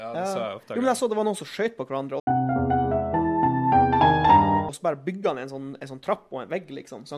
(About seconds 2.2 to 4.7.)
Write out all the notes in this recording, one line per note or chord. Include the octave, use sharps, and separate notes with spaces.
C3 F#5
F5
E2
F#5
G#3
E5
E3 A5
C3 A5
E2 G5
A5
D#3 G#5
A5
G2 A#5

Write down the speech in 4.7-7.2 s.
og så bare bygga han en sånn, en sånn trapp og en vegg, liksom, så